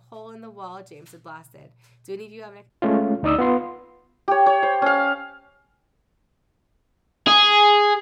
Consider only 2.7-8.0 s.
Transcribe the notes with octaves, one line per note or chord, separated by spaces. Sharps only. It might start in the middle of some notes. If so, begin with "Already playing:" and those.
G#3 A3 C#4 F4
D2 D#4 D5 D#6 E6
B3 F4 C6
G4 C#5
C#5
C5
C#4 F5
G#4